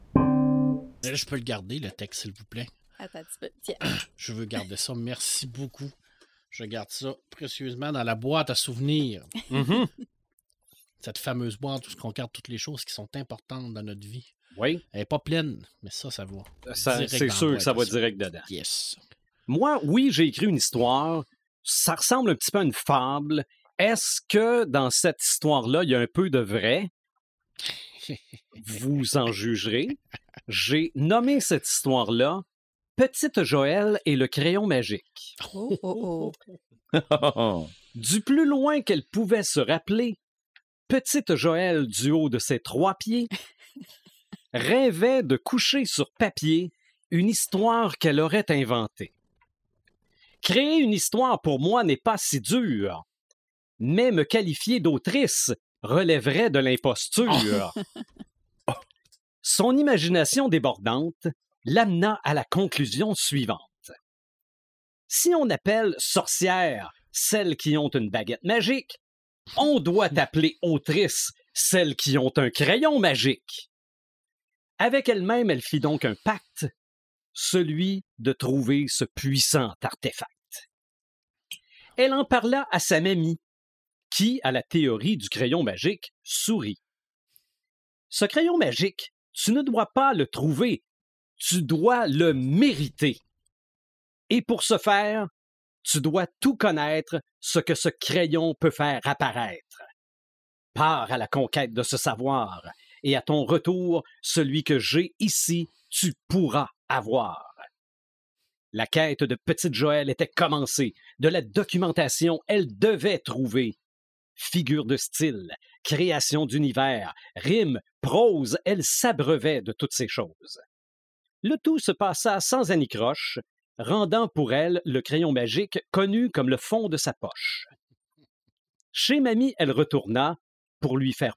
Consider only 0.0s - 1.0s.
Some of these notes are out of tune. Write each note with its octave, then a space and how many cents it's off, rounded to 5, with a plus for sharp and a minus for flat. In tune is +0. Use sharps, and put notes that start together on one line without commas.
D3 +0 C4 -15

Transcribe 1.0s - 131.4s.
Euh, Je peux le garder, le texte, s'il vous plaît. Attends un petit peu. Tiens. Je veux garder ça. Merci beaucoup. Je garde ça précieusement dans la boîte à souvenirs. Mhm. Cette fameuse boîte où on garde toutes les choses qui sont importantes dans notre vie. Oui, Elle n'est pas pleine, mais ça, ça va. c'est sûr que ça va direct dedans. Yes. Moi, oui, j'ai écrit une histoire. Ça ressemble un petit peu à une fable. Est-ce que dans cette histoire-là, il y a un peu de vrai? Vous en jugerez. J'ai nommé cette histoire-là Petite Joël et le crayon magique. Oh, oh, oh. Du plus loin qu'elle pouvait se rappeler, petite Joël du haut de ses trois pieds rêvait de coucher sur papier une histoire qu'elle aurait inventée. Créer une histoire pour moi n'est pas si dur, mais me qualifier d'autrice relèverait de l'imposture. Son imagination débordante l'amena à la conclusion suivante. Si on appelle sorcière celles qui ont une baguette magique, on doit appeler autrice celles qui ont un crayon magique. Avec elle-même, elle fit donc un pacte, celui de trouver ce puissant artefact. Elle en parla à sa mamie, qui, à la théorie du crayon magique, sourit. Ce crayon magique, tu ne dois pas le trouver, tu dois le mériter. Et pour ce faire, tu dois tout connaître ce que ce crayon peut faire apparaître. Pars à la conquête de ce savoir, et à ton retour, celui que j'ai ici, tu pourras avoir. La quête de Petite Joël était commencée. De la documentation, elle devait trouver. Figure de style, création d'univers, rime, prose, elle s'abreuvait de toutes ces choses. Le tout se passa sans anicroche, rendant pour elle le crayon magique connu comme le fond de sa poche. Chez Mamie, elle retourna pour lui faire